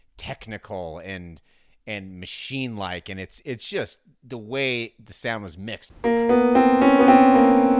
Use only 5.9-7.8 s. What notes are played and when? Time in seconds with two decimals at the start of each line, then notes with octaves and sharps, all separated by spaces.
6.04 A#3
6.29 B3
6.55 C4
6.82 C#4
6.99 B3
7.08 C4
7.34 A#3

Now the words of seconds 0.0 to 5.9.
technical and and machine like and it's it's just the way the sound was mixed.